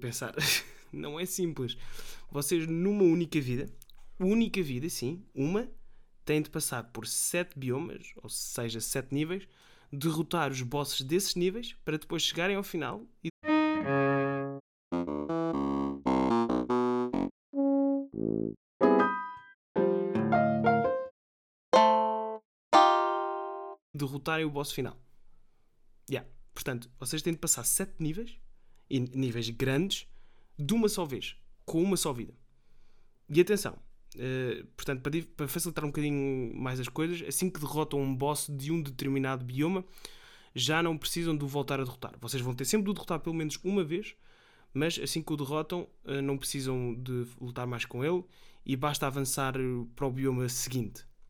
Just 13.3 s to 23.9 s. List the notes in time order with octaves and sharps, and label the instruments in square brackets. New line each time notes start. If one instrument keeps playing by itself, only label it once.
[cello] D#4
C#3
[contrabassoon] F2
D2
E3
C#2
C2
A#2
B1
B2
F#1
[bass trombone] C#4
A1
[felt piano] G3 B3 C4 E4 G#4
B5 D#6 G6
[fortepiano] F3 G3
[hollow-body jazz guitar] D2 A2
[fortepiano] D#5 F5
A#4 F5
C5
[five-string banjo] A3 C5
D#4 F4 G4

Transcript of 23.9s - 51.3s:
derrotarem o boss final. Yeah. Portanto, vocês têm de passar 7 níveis, e níveis grandes, de uma só vez, com uma só vida. E atenção, uh, portanto, para, para, facilitar um bocadinho mais as coisas, assim que derrotam um boss de um determinado bioma, já não precisam de o voltar a derrotar. Vocês vão ter sempre de o derrotar pelo menos uma vez mas assim que o derrotam, eh, não precisam de lutar mais com ele e basta avançar eh, para o bioma seguinte.